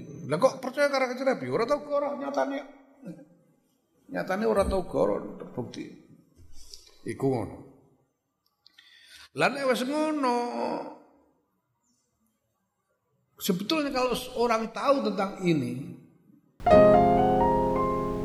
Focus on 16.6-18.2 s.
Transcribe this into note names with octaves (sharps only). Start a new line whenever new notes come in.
F5
C3 F3 G#3 D#5
F5
F#5
A#5
C6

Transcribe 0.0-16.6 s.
Lah kok percaya karo kanjeng Nabi? Ora tau ora nyatane. Nyatane ora tau goro terbukti. Iku. Lan wis ngono. Sebetulnya kalau orang tahu tentang ini,